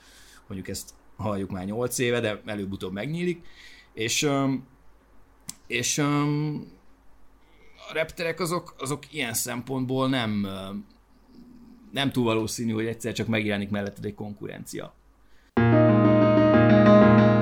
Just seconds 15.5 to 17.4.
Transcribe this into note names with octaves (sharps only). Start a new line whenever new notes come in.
A#2
D#4
G#3
D#4
D#4
D#4
A#2
G#3
G#3
A#2
G#3